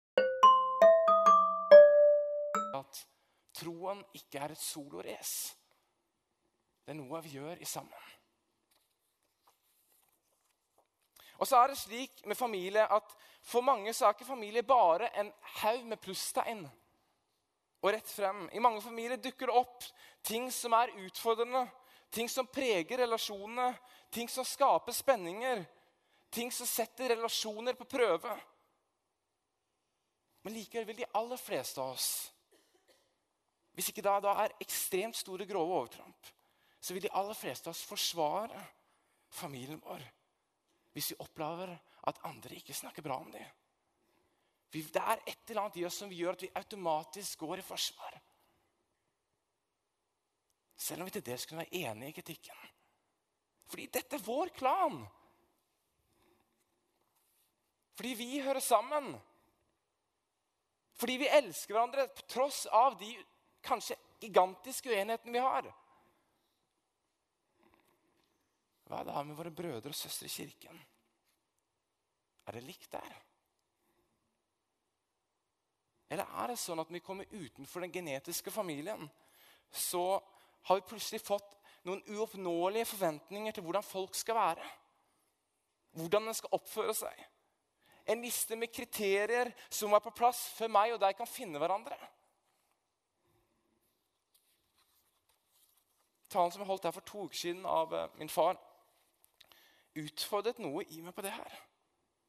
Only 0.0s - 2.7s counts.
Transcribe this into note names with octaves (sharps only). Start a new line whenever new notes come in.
C5
C6
E5
D#6
D6
D5
E6